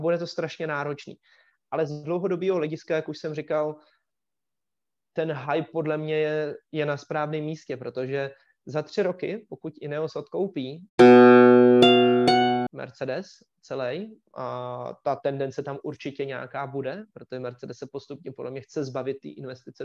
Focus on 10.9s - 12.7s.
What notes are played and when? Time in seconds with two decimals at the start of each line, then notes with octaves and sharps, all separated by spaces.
10.99 B2
11.82 F5
12.27 F#5